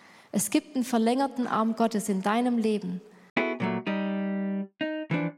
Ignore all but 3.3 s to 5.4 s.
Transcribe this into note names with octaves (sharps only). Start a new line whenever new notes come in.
B3 E4 F#4 G#4 A4 B4
A#2 F#3 A3
G3 D#4
D#4
E3 F3 D4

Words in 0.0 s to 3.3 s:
Es gibt einen verlängerten Arm Gottes in deinem Leben.